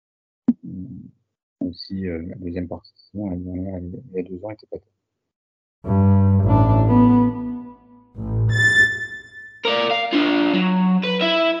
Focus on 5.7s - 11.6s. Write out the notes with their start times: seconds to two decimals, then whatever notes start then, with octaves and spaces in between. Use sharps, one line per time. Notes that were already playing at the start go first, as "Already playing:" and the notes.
5.85 G2
6.44 A1 D4
6.87 B3
8.17 A1
8.51 A6
9.65 A#4 D5
9.91 F5
10.13 D4 F4
10.54 F#3
11.04 B4
11.21 E4 E5